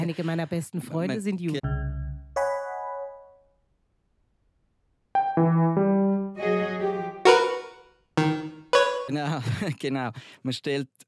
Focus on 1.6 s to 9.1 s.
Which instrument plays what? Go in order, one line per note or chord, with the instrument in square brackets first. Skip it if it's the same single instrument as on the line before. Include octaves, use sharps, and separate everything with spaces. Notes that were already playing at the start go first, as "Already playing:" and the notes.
[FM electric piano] C2 C#3
C#5 D#5 F#5 G#5 B5
[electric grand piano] G5
E3
G3
[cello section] F#3 F#4 G#4 D#5
F3 G4
[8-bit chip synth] F#4 A#4 B4
D#3
B4 C#5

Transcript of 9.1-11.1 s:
Genau, genau. Man stellt